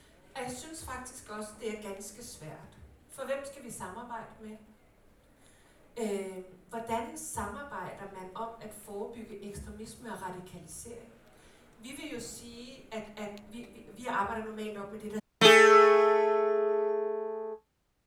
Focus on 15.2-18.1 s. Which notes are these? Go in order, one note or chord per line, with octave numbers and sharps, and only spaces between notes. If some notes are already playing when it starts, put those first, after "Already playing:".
A3 G#4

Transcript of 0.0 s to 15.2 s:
Och jag syns faktiskt också det är ganska svårt. För vem ska vi samarbeta med? Øh, hvordan samarbejder man om at forebygge ekstremisme og radikalisering? Vi vil jo sige, at, at vi, vi, vi arbejder normalt op med det, der